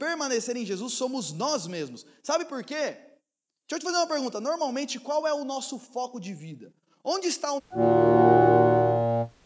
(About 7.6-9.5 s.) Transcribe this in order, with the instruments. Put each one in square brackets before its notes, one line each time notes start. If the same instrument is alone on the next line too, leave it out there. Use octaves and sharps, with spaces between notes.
[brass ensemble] D#2 F#4 F#5 [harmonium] A#2